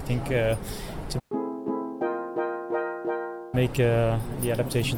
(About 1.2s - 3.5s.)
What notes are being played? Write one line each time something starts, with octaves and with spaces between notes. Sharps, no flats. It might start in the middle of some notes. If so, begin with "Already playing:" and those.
A3 C4 E4 G#4
A3 C4 E4 G#4
F4 A#4 D#5 G5
F4 A#4 D#5 G5
F4 A#4 D#5 G5
F4 A#4 D#5 G5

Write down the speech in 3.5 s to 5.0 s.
make uh, the adaptation